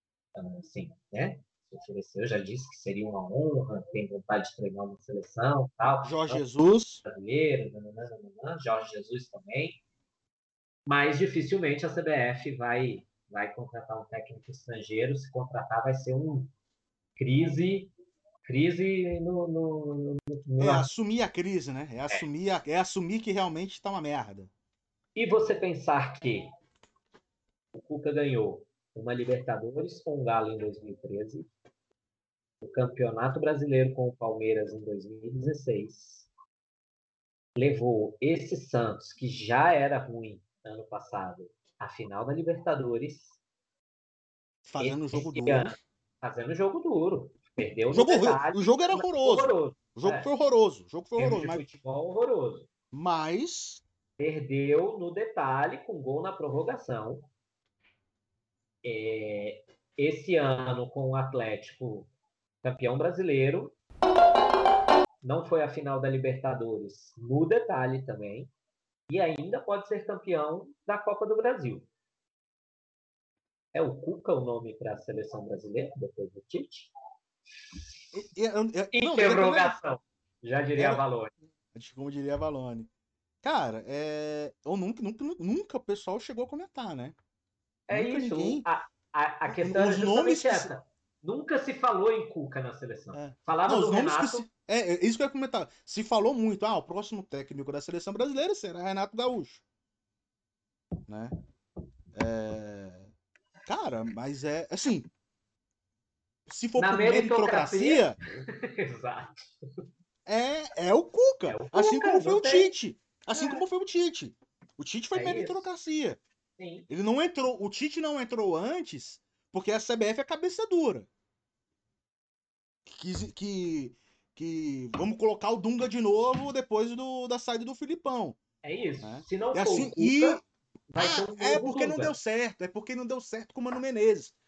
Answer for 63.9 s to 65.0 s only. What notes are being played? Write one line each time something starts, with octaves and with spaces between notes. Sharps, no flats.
E4 F#4
E5 F5
C4 G#4
G4 C5
G#4 G5
C4 D4 F#4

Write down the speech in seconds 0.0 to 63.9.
Assim, né? Se ofereceu, já disse que seria uma honra, tem vontade de treinar uma seleção tal. Jorge Jesus. Brasileiro, nananana, Jorge Jesus também. Mas dificilmente a CBF vai, vai contratar um técnico estrangeiro. Se contratar, vai ser um crise crise no, no, no, É assumir a crise, né? É assumir, é. é assumir que realmente está uma merda. E você pensar que o Cuca ganhou uma Libertadores com o Galo em 2013, o Campeonato Brasileiro com o Palmeiras em 2016, levou esse Santos, que já era ruim ano passado, à final da Libertadores. Fazendo jogo duro. Fazendo jogo duro. Perdeu o jogo, detalhe, o jogo era horroroso. horroroso. O jogo é. foi horroroso. O jogo foi horroroso. Mas... Futebol horroroso. Mas. Perdeu no detalhe com gol na prorrogação. É, esse ano, com o Atlético campeão brasileiro,